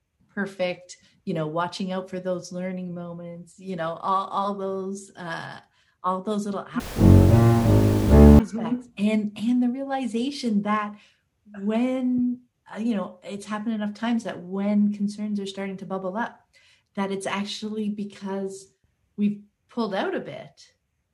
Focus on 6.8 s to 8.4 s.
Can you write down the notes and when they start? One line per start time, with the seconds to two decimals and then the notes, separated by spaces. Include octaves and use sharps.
6.96 F#1
7.29 A#2
7.64 G#1
8.07 D2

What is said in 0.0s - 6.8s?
perfect you know watching out for those learning moments you know all, all those uh all those little mm-hmm.